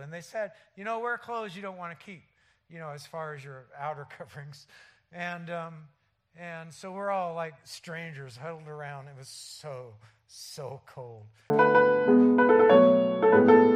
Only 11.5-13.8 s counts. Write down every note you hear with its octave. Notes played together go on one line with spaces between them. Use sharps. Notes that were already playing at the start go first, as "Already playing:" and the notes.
Already playing: D3 A3
B4
B4
B2 G#3 B3
B4
A4
A4
B2 F#3 A3 C#5
A4
A2 G#3 B3 B4
A4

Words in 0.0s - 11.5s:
And they said, you know, wear clothes you don't want to keep, you know, as far as your outer coverings. And, um, and so we're all like strangers huddled around. It was so, so cold.